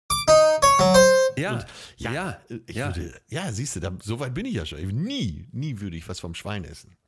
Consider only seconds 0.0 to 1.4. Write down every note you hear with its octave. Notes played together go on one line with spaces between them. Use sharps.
D6
D#4
C#5
F#3
C5